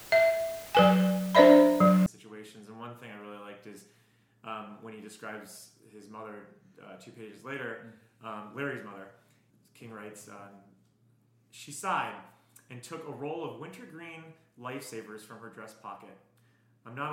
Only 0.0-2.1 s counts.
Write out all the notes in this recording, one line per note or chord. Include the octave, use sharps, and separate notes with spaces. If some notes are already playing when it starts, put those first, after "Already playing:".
E5
F#3 B4 G#5
D4 B4 C5 D5 E5 B5
F#3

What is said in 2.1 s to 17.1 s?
situations. And one thing I really liked is um, when he describes his mother uh, two pages later, um, Larry's mother. King writes, um, she sighed and took a roll of wintergreen lifesavers from her dress pocket. I'm not